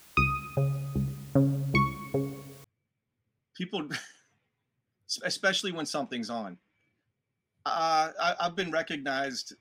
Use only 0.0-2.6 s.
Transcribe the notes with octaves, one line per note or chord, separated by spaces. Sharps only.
C#2 D#6
C#3
C#2
C#3
C#2 C#6
C#3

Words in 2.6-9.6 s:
people, especially when something's on. Uh, I, have been recognized.